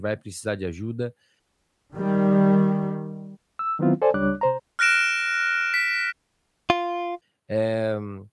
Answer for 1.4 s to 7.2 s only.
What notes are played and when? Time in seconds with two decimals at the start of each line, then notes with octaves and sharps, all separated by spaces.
1.94 D#3 G3
3.59 E6
3.79 D#3 F#3 B3 C4 E4 F4
4.02 A4 C5 D5 G#5 A5
4.14 C#2 G3 D4 C#5 D6 F#6
4.41 C3 C5 A#5
4.79 F6 F#6 A#6 D7 E7
5.74 B6
6.70 F4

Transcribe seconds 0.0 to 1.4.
vai precisar de ajuda.